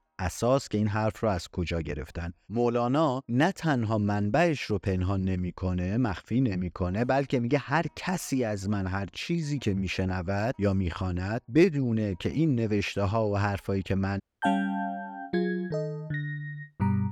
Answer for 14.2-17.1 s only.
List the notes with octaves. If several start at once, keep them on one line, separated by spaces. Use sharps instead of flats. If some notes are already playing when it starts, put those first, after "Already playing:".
G3 C#4 F5 G5 A5 G6
F#3 F4 G#4 G#6
D#3 A4 D#5
D3 A#6
G2 B2 G3 A#5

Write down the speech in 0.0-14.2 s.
اساس که این حرف رو از کجا گرفتن. مولانا نه تنها منبعش رو پنهان نمی‌کنه مخفی نمی‌کنه بلکه میگه هر کسی از من هر چیزی که میشنود یا می‌خواند بدونه که این نوشته ها و حرفایی که من